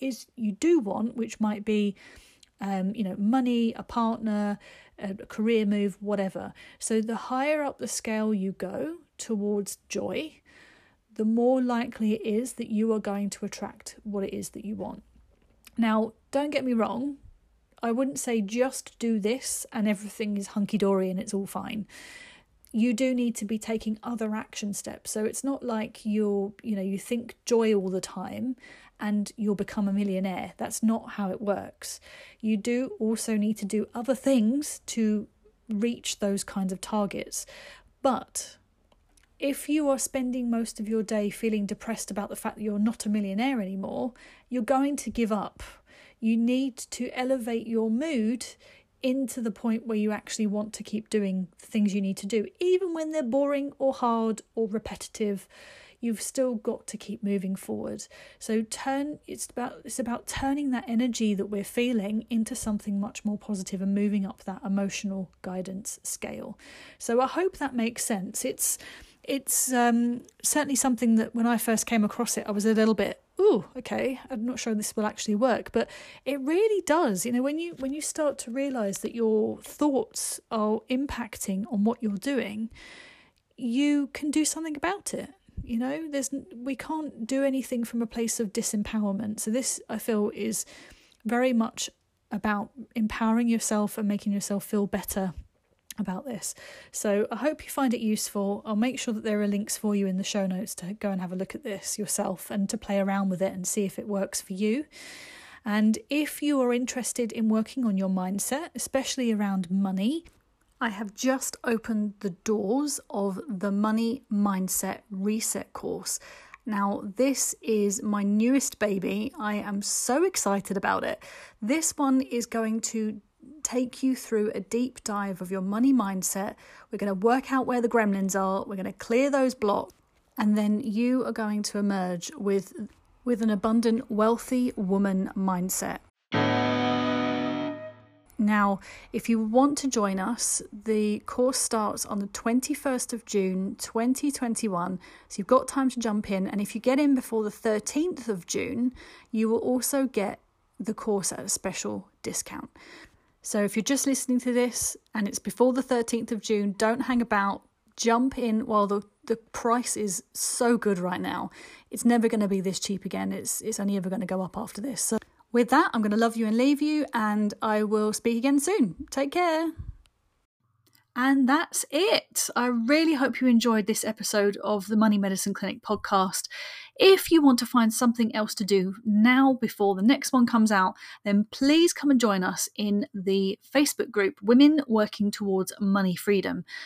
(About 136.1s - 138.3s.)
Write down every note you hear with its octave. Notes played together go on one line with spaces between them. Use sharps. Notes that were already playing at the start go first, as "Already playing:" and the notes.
A2 B3 D4 F#4 D#5 F#5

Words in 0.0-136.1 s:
is you do want, which might be. Um, you know, money, a partner, a career move, whatever. So, the higher up the scale you go towards joy, the more likely it is that you are going to attract what it is that you want. Now, don't get me wrong, I wouldn't say just do this and everything is hunky dory and it's all fine. You do need to be taking other action steps. So it's not like you're, you know, you think joy all the time and you'll become a millionaire. That's not how it works. You do also need to do other things to reach those kinds of targets. But if you are spending most of your day feeling depressed about the fact that you're not a millionaire anymore, you're going to give up. You need to elevate your mood into the point where you actually want to keep doing the things you need to do, even when they're boring or hard or repetitive. You've still got to keep moving forward. So turn it's about it's about turning that energy that we're feeling into something much more positive and moving up that emotional guidance scale. So I hope that makes sense. It's it's um, certainly something that when I first came across it, I was a little bit, oh, okay, I'm not sure this will actually work, but it really does. You know, when you when you start to realise that your thoughts are impacting on what you're doing, you can do something about it. You know, there's we can't do anything from a place of disempowerment. So this, I feel, is very much about empowering yourself and making yourself feel better about this. So I hope you find it useful. I'll make sure that there are links for you in the show notes to go and have a look at this yourself and to play around with it and see if it works for you. And if you are interested in working on your mindset, especially around money, I have just opened the doors of the Money Mindset Reset course. Now, this is my newest baby. I am so excited about it. This one is going to take you through a deep dive of your money mindset. We're going to work out where the gremlins are, we're going to clear those blocks, and then you are going to emerge with with an abundant, wealthy woman mindset.